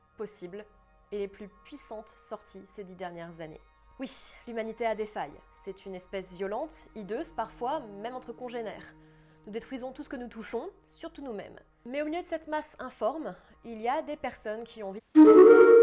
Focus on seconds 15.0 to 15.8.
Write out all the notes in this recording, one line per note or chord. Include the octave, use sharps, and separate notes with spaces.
D#4
A4
F#4
A#4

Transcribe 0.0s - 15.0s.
possibles et les plus puissantes sorties ces dix dernières années. Oui, l'humanité a des failles. C'est une espèce violente, hideuse parfois, même entre congénères. Nous détruisons tout ce que nous touchons, surtout nous-mêmes. Mais au milieu de cette masse informe, il y a des personnes qui ont envie